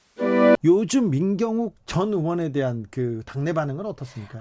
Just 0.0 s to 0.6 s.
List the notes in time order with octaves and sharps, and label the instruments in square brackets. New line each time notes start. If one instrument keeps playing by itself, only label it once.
[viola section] G3 B3 E4 B4 D5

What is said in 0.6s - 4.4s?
요즘 민경욱 전 의원에 대한 그 당내 반응은 어떻습니까?